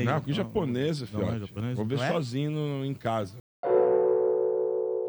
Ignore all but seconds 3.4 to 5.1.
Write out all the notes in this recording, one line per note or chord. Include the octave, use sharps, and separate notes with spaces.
F#4 A4 B4 C#5 F5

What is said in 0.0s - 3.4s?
Não, que japonesa, filho. Não, é japonesa? Vou ver não é? sozinho no, em casa.